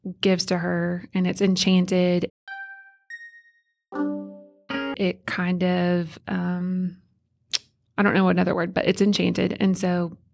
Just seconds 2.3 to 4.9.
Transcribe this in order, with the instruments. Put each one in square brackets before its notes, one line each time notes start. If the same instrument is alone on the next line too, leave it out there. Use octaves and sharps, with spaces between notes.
[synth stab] G5
A#6
G3 C4 D4
[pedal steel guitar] C#4 G#4 A#4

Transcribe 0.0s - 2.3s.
gives to her and it's enchanted.